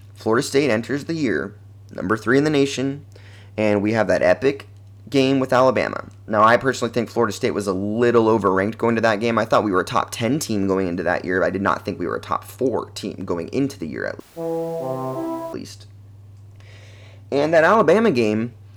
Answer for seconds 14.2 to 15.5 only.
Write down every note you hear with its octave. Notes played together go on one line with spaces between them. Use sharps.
E3
C3
E4